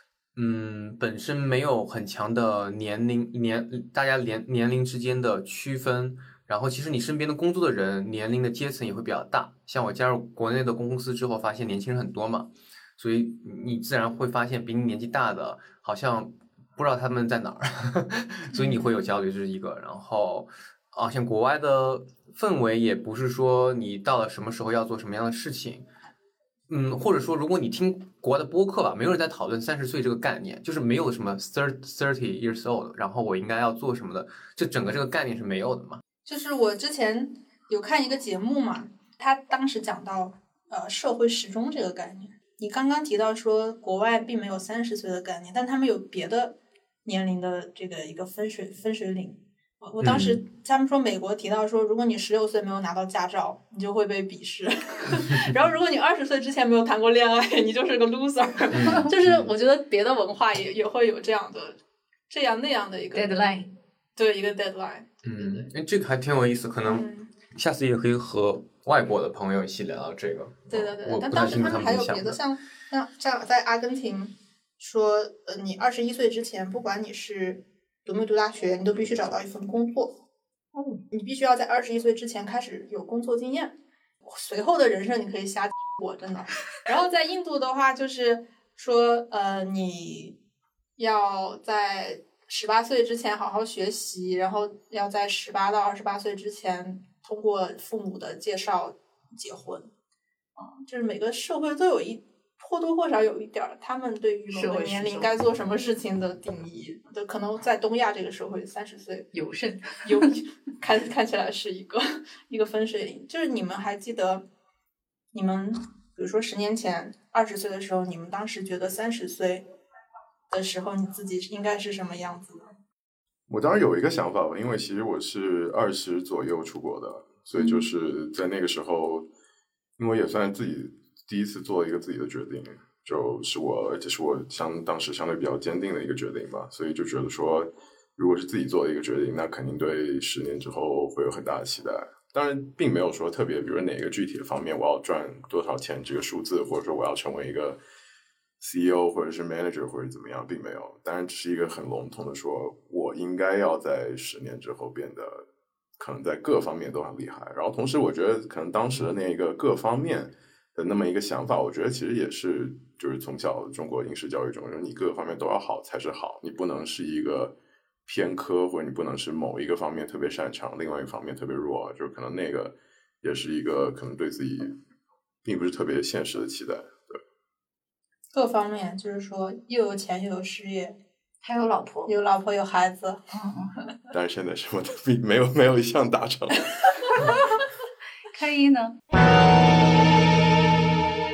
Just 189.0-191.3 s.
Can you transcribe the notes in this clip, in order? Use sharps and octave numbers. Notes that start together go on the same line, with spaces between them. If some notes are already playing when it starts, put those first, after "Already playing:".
E2 A#2 D#3 F#3 B3 D#4 A4 A#4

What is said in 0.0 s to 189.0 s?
嗯，本身没有很强的年龄年大家年年龄之间的区分。然后，其实你身边的工作的人年龄的阶层也会比较大。像我加入国内的公司之后，发现年轻人很多嘛，所以你自然会发现比你年纪大的好像不知道他们在哪儿，所以你会有焦虑，这是一个。然后。啊，像国外的氛围也不是说你到了什么时候要做什么样的事情，嗯，或者说如果你听国外的播客吧，没有人在讨论三十岁这个概念，就是没有什么 thirty thirty years old，然后我应该要做什么的，就整个这个概念是没有的嘛。就是我之前有看一个节目嘛，他当时讲到呃社会时钟这个概念。你刚刚提到说国外并没有三十岁的概念，但他们有别的年龄的这个一个分水分水岭。我我当时他们说美国提到说，如果你十六岁没有拿到驾照，你就会被鄙视；然后如果你二十岁之前没有谈过恋爱，你就是个 loser。就是我觉得别的文化也也会有这样的 这样那样的一个 deadline，对一个 deadline。嗯，哎，这个还挺有意思，可能嗯，下次也可以和外国的朋友一起聊聊这个。对的对的。但当时他们还有别的，像像像在阿根廷说，呃，你二十一岁之前，不管你是读没读大学，你都必须找到一份工作。嗯，你必须要在二十一岁之前开始有工作经验，随后的人生你可以瞎过，真的。然后在印度的话，就是说，呃，你要在十八岁之前好好学习，然后要在十八到二十八岁之前通过父母的介绍结婚。啊，就是每个社会都有一或多或少有一点儿他们对于某个年龄该做什么事情的定义。就可能在东亚这个社会，三十岁有甚？有看看起来是一个一个分水岭。就是你们还记得，你们比如说十年前二十岁的时候，你们当时觉得三十岁的时候你自己应该是什么样子呢？我当然有一个想法吧，因为其实我是二十左右出国的，所以就是在那个时候，因为也算自己第一次做一个自己的决定，就是我，而且是我相当时相对比较坚定的一个决定吧，所以就觉得说，如果是自己做的一个决定，那肯定对十年之后会有很大的期待。当然，并没有说特别，比如哪个具体的方面我要赚多少钱这个数字，或者说我要成为一个 CEO 或者是 manager 或者怎么样，并没有。当然，只是一个很笼统的说，我应该要在十年之后变得可能在各方面都很厉害。然后，同时我觉得可能当时的那一个各方面的那么一个想法，我觉得其实也是就是从小中国应试教育中，就是你各个方面都要好才是好，你不能是一个偏科，或者你不能是某一个方面特别擅长，另外一方面特别弱，就是可能那个也是一个可能对自己并不是特别现实的期待。对。各方面就是说，又有钱又有事业，还有老婆，有老婆有孩子。但是现在什么都并没有没有一项达成。开一呢？